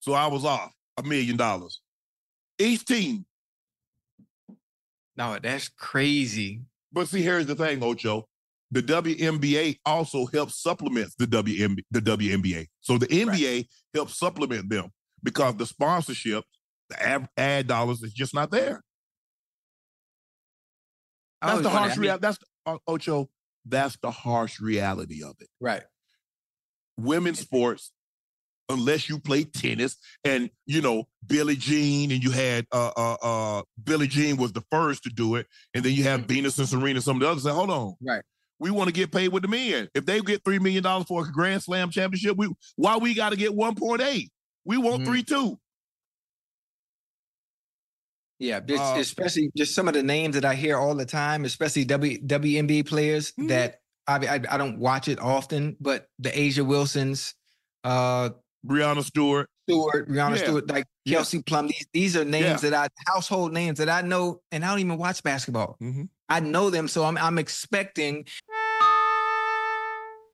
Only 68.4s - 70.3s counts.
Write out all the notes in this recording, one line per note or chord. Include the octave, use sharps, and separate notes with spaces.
A4
D#6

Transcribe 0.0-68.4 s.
So I was off a million dollars. Each team. No, that's crazy. But see, here's the thing, Ocho. The WNBA also helps supplement the WNB, the WNBA. So the NBA helps supplement them because the sponsorship, the ad, ad dollars is just not there. That's the harsh reality. That's uh, Ocho. That's the harsh reality of it. Right. Women's sports, unless you play tennis, and you know Billie Jean, and you had uh uh uh Billie Jean was the first to do it, and then you have Venus and Serena. Some of the others say, "Hold on, Right. we want to get paid with the men. If they get three million dollars for a Grand Slam championship, we why we got to get one point eight? We want Mm-hmm. three two. Yeah, Uh, especially just some of the names that I hear all the time, especially W WNBA players Mm-hmm. that I, I I don't watch it often, but the A'ja Wilsons, uh, Breanna Stewart, Stewart, Rihanna Yeah. Stewart, like Yeah. Kelsey Plum. These these are names Yeah. that I household names that I know, and I don't even watch basketball. Mhm. I know them, so I'm I'm expecting